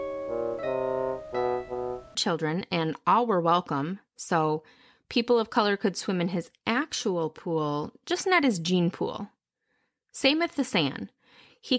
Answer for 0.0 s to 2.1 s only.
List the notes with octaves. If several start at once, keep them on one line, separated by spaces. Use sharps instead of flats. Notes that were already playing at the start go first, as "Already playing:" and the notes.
Already playing: D#4 G4 C#5
A#2
C3 D#5 E5
B2 E5
B2